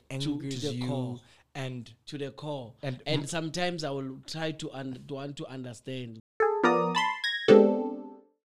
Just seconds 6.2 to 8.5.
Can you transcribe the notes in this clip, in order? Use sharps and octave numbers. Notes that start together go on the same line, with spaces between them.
G#4 A4
F3 B3 A#4 D5 A#5 D#6
A5 B5 C6
G#6 A#6
G#3 B3 C4 D4 G4 A4